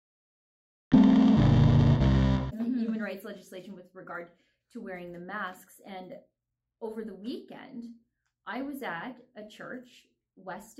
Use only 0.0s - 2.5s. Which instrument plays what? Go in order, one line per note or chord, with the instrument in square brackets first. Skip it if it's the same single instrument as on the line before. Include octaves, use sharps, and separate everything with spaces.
[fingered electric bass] G3 A3 C4
F#1 C2 A#2 D3
C2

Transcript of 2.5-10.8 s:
mm-hmm. human rights legislation with regard to wearing the masks. And over the weekend, I was at a church west